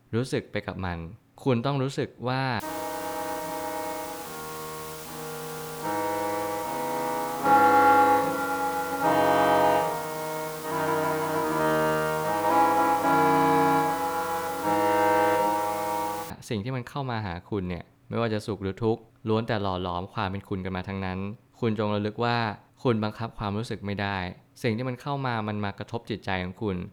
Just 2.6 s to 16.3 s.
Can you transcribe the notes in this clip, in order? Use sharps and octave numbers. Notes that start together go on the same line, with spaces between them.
F#2 E3 D#4
F#2 E3
D#2 D#3
E2 D#3
G#2 E3 D#4
E2 C#3 E3
G#2 E3 C#4
F#2 E3
C#4
F#2 C#3 E3 D#4
E2 D#3
F#2 D#3 D#4
E4
D#4
E4
D#4
E4
D#4
E4
D#4
E4
D#2 D#3 D#4
E4
D#4
G#2 E3 D#4
D#4
C#4 E4
C#4 E4
F#2 D#3 C#4 E4
F#2 E3
G#2 E3 D#4
G#2 E3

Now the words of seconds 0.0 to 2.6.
รู้สึกไปกับมันคุณต้องรู้สึกว่า